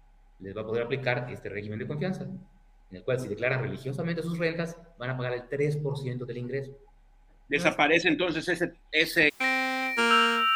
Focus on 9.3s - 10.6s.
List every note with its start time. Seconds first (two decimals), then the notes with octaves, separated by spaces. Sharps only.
9.40 C4 A#6 D7
9.98 A#3
10.10 E6 G6 F7